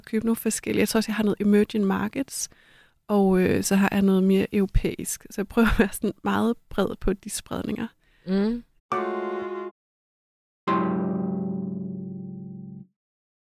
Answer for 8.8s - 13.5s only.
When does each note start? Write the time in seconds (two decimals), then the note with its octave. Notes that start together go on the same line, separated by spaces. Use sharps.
8.92 G#3 A3 F4 F#4 C#5 F#5 D6
10.67 C#2 G#2 F#3 E4 G4 C6